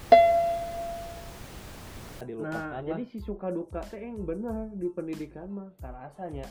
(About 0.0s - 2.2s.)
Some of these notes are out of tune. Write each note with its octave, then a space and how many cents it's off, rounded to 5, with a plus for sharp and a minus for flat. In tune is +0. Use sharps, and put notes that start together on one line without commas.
F5 -45